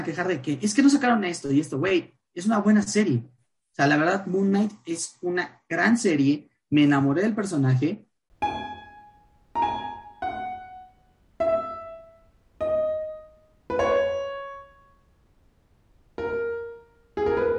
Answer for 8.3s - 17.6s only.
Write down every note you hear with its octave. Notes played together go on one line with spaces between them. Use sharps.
G#5
A#5
G#5
F#5
E5
D#5
B4
C#5
A#4
G#4
A#4
B4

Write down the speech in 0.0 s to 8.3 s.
quejar de que es que no sacaron esto y esto, güey, es una buena serie. O sea, la verdad, Moon Knight es una gran serie, me enamoré del personaje,